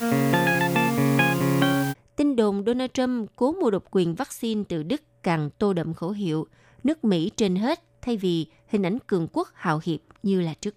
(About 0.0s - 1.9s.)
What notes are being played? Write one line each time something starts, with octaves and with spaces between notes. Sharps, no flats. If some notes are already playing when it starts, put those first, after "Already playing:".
Already playing: A#3
C#3
F3 A5
G#5
C#3
A5
A#3 A5
C#3
F3 G#5
C#3
C#4 G5